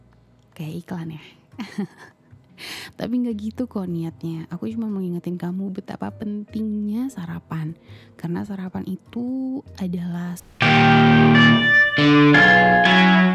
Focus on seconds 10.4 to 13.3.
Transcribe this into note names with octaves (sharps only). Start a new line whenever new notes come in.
A#2 D#3 G4
D5
D3
B1 F4 G#4
F#3 C#4 E4 G#5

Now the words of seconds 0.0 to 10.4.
Kayak iklan ya. Tapi nggak gitu kok niatnya. Aku cuma mau ngingetin kamu betapa pentingnya sarapan. Karena sarapan itu adalah